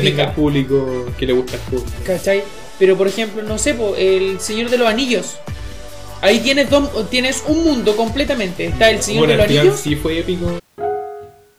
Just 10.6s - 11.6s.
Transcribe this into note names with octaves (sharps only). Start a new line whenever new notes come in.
G#4 F5 F#5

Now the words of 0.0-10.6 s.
tenga público que le gusta el público. ¿Cachai? Pero por ejemplo, no sé, po, el Señor de los Anillos. Ahí tienes dos, tienes un mundo completamente. Está el Señor Bueno, de los Anillos, sí fue épico.